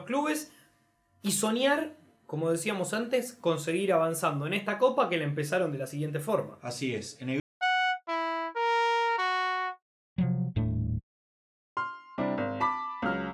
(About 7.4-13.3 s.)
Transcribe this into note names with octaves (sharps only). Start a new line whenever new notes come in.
F#5
E4
A#4
F#4
C3 F3 F#3
D#1 A2 A3 D4
C6 F6
C3 G3 D4 E4
G#1
A5 B5 D6 B6
C#2 F#3 F6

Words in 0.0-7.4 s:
clubes y soñar, como decíamos antes, conseguir avanzando en esta copa que la empezaron de la siguiente forma. Así es. En el